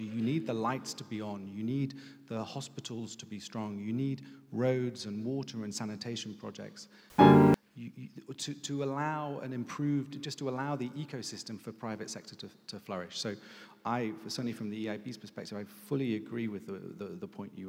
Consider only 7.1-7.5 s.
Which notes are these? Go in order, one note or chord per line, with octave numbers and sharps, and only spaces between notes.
F#2 D3 G3 A#3 G#5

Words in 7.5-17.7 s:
you, you, to, to allow an improved, just to allow the ecosystem for private sector to, to flourish. So I, certainly from the EIB's perspective, I fully agree with the, the, the point you